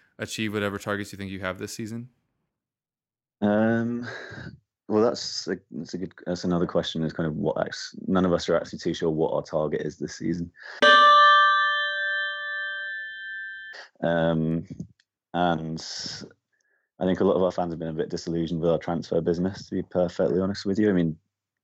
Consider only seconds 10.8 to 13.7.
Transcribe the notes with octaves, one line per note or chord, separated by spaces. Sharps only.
D5 G6 A6 G7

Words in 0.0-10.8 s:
achieve whatever targets you think you have this season? Um, well, that's a, that's a good. That's another question. Is kind of what none of us are actually too sure what our target is this season,